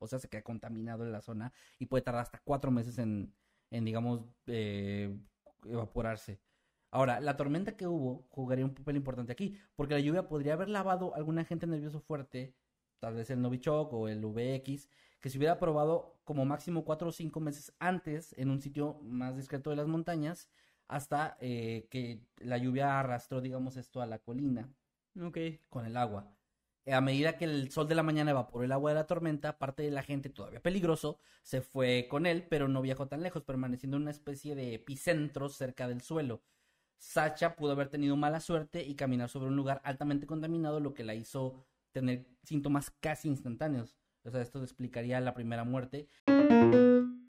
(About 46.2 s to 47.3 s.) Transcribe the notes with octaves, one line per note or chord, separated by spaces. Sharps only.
C#4
D4
A#3
A#2
B3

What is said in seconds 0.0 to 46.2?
O sea, se queda contaminado en la zona y puede tardar hasta cuatro meses en, en digamos, eh, evaporarse. Ahora, la tormenta que hubo jugaría un papel importante aquí, porque la lluvia podría haber lavado algún agente nervioso fuerte, tal vez el Novichok o el VX, que se hubiera probado como máximo cuatro o cinco meses antes en un sitio más discreto de las montañas, hasta eh, que la lluvia arrastró, digamos, esto a la colina Ok. con el agua. A medida que el sol de la mañana evaporó el agua de la tormenta, parte de la gente, todavía peligroso, se fue con él, pero no viajó tan lejos, permaneciendo en una especie de epicentro cerca del suelo. Sacha pudo haber tenido mala suerte y caminar sobre un lugar altamente contaminado, lo que la hizo tener síntomas casi instantáneos. O sea, esto explicaría la primera muerte.